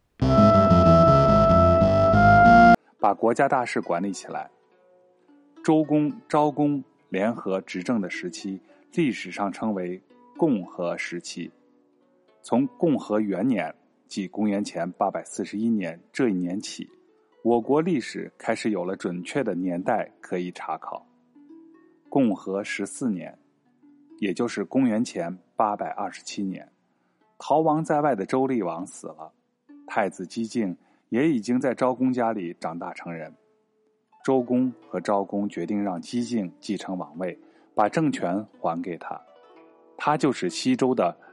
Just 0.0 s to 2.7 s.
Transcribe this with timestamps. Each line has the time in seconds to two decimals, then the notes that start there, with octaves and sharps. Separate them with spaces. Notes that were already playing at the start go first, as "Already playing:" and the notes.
0.22 C2 C3 E5
0.38 G#2 G#3
0.53 G2 G3
0.70 F2 F3
0.85 E2 E3
1.07 C#2 C#3
1.28 G#1 G#2
1.49 F2
1.81 G1 G2
2.13 G#1 G#2 F5
2.44 A#1 A#2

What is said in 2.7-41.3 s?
把国家大事管理起来。周公、昭公联合执政的时期，历史上称为共和时期。从共和元年。即公元前八百四十一年这一年起，我国历史开始有了准确的年代可以查考。共和十四年，也就是公元前八百二十七年，逃亡在外的周厉王死了，太子姬敬也已经在昭公家里长大成人。周公和昭公决定让姬敬继承王位，把政权还给他，他就是西周的